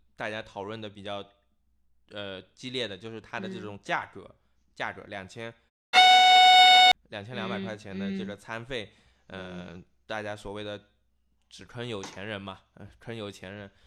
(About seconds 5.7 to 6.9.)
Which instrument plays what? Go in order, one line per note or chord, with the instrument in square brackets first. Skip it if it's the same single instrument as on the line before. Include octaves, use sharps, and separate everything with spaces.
[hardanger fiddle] F#5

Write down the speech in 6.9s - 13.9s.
两千两百嗯块钱的这嗯个餐费，呃，大家所谓的只坑有钱人嘛，呃坑有钱人。